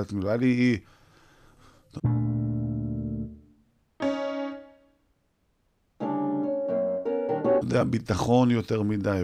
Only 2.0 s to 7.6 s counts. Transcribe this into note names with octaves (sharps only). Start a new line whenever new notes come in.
D2 A#2 A3 D4
C#4 D#4
D2 C#3 G3 D4 D5
C#4
F#2 A#3 C4
B3 C#4 A#4
D#2 D#3 G3 D4 A#4
B3 C#4 D4 F#4 G4 C#5